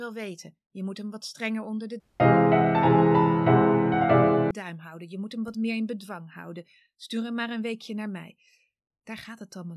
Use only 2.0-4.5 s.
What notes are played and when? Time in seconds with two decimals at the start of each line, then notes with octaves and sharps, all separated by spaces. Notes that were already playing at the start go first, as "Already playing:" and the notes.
2.20 C3 E3 G#3 D#5 F5
2.52 E5 F#5
2.75 A5
2.83 C3 E3 G#3 G#5 A#5
3.15 A5 B5
3.46 C3 E3 G#3 E5 F#5
3.92 F#5
4.01 F5
4.09 C3 E3 G#3 D5 E5